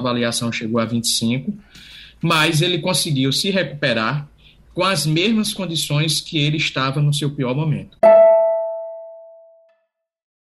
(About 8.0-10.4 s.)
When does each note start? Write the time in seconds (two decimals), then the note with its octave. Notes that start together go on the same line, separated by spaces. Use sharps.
8.03 E5 A5